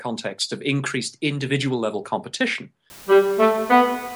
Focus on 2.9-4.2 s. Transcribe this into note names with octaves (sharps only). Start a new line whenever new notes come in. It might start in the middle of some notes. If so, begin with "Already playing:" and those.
G3
A3
B3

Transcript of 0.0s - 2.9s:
context of increased individual level competition